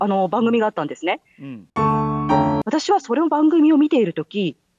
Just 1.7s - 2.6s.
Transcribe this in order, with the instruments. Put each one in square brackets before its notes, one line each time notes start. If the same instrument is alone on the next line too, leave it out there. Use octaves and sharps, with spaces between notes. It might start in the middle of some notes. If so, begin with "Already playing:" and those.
[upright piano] D2 D3 A3 A5 C#6
F2 D3 A3 C#4 G5 A#5